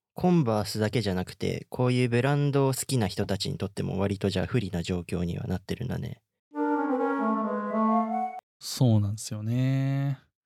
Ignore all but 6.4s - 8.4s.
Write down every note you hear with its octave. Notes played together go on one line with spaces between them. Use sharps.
D4 A#4
C#4
C4 B4
C#4 A#4
A3
A3
G#3 B4
E5
A3
F5
F#5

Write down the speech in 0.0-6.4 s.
コンバースだけじゃなくてこういうブランドを好きな人たちにとっても割とじゃあ不利な状況にはなってるんだね。